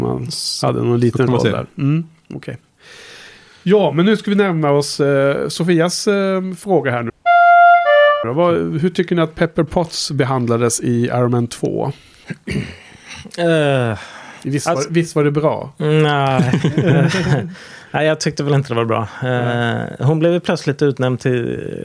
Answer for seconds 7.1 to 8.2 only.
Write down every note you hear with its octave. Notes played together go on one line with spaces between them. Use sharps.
F5
D5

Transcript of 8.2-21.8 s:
Vad, hur tycker ni att Pepper Potts behandlades i Iron Man 2? Eh, Visst, Alltså- var, visst var det bra? nej. nej, jag tyckte väl inte det var bra. Eh, hon blev ju plötsligt utnämnd till